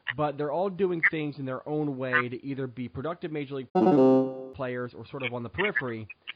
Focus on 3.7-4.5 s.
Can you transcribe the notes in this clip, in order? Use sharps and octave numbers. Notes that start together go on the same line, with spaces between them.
F#3
A2
F#3
D3
C3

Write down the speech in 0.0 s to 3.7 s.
but they're all doing things in their own way to either be productive major league